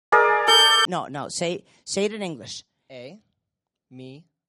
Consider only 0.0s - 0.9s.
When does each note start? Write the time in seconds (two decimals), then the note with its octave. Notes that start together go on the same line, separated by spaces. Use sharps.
0.12 G#4 A#4 D5
0.48 A4 G6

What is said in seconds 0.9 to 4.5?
no, no. Say, say it in English. A, me,